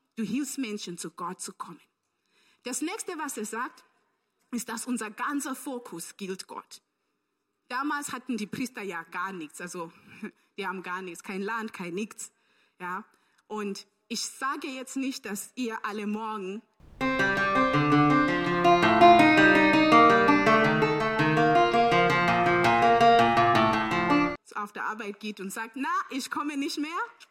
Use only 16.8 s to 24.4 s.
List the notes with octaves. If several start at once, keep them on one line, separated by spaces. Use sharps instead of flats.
C4
G3
G3
C4
D3
D3
C4
F3
F3
F4
A2
F4
D#4
G3
D#4
D#4
A#3
G3
D4
A3
D#3
A4
A3
D#3
A#3
F4
A#3
F3
F3
A#2
F3
A#2
A#3
A#3
A#2
A#2
A2
A2
F3
D4